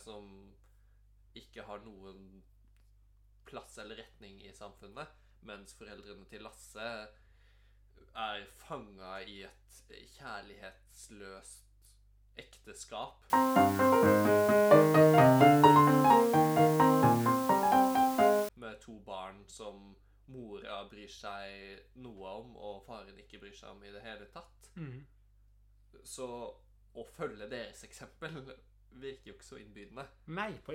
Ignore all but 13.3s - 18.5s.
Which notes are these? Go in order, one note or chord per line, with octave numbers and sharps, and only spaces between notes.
C4 A#5
G2 F5
C4 C5
A#4
G#2 C5
G#3
G#3
D#3 D5
D#3 D#5
F5
C3 D#5
D3 F5
D3 A#5
C6
C4
G#5
A#3 A#5
D#3 G5
D#3 F5
C4 A#5
A#2 G#5
C4 C6
G3 A#5
G#5
C4 G5
C4 G5
G#3 F5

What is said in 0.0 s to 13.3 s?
som ikke har noen plass eller retning i samfunnet, mens foreldrene til Lasse er fanga i et kjærlighetsløst ekteskap